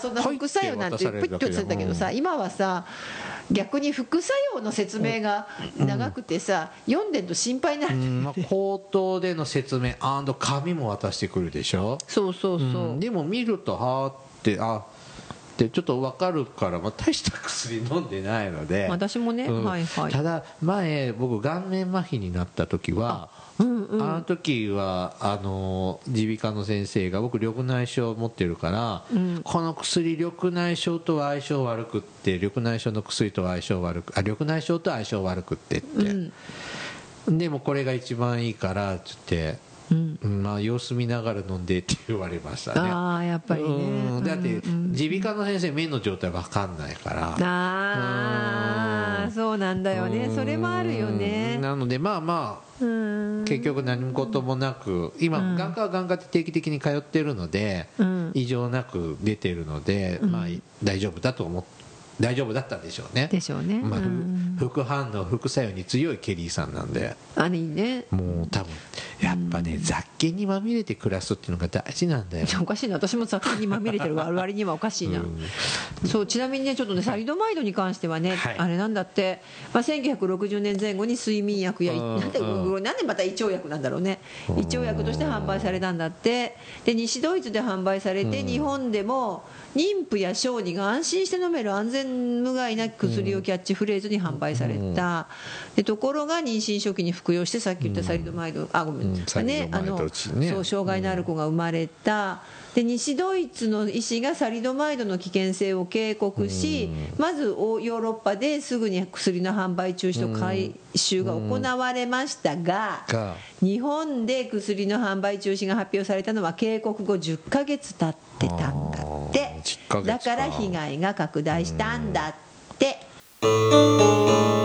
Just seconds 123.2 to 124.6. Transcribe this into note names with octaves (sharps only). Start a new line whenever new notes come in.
A2
D4
G#3
A2